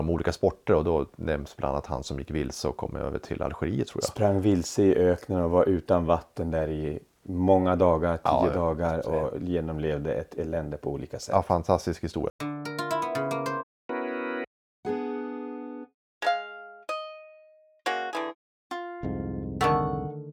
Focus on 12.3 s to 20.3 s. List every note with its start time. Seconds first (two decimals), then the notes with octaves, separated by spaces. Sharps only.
12.40 D3
12.65 A#4
12.78 F4
12.91 E4
13.02 B3
13.15 C#3
13.31 A#3
13.46 C5
13.89 B3 C#4 E4 F#4 A#4 B4
14.85 B3 D4 G#4 F#5
16.22 G#3 A#4 F5
16.89 D#5
17.86 G#3 A#3 C#4 F#4
18.13 D3 E3 G#4
18.71 F4
19.03 C2 F2 G#2
19.61 D3 D#3 A3 F#5 C#6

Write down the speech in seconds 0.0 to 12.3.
om olika sporter och då nämns bland annat han som gick vilse och kom över till Algeriet tror jag. Sprang vilse i öknen och var utan vatten där i många dagar, tio ja, dagar och genomlevde ett elände på olika sätt. Ja, fantastisk historia